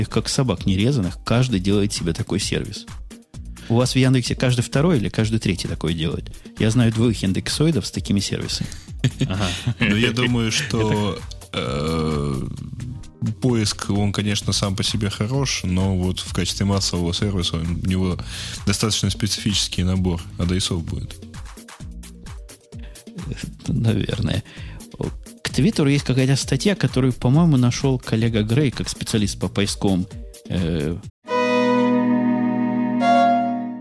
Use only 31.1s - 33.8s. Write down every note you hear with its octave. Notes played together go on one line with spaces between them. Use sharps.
B2 G#3 B3 D#4 B4 D#5
C#5 F5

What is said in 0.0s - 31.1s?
их как собак нерезанных, каждый делает себе такой сервис. У вас в Яндексе каждый второй или каждый третий такой делает? Я знаю двух индексоидов с такими сервисами. Но я думаю, что э, поиск, он, конечно, сам по себе хорош, но вот в качестве массового сервиса у него достаточно специфический набор адресов будет. Наверное. К Твиттеру есть какая-то статья, которую, по-моему, нашел коллега Грей как специалист по поисковым, э,